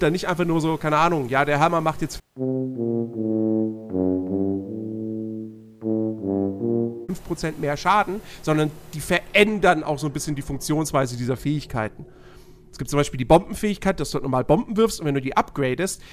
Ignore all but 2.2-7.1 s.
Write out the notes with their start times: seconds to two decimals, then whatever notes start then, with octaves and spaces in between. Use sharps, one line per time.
2.38 C3
2.76 A#2
3.14 A2
3.91 F#2
4.29 G2
4.67 A2
5.83 A2
6.21 G2
6.60 A#2